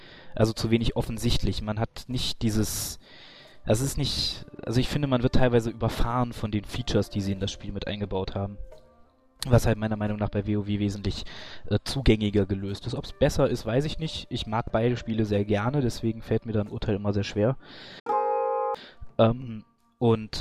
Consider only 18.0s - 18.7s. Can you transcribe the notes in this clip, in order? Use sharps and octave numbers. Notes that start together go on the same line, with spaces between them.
G#4 A#4 C5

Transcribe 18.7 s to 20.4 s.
Ähm, und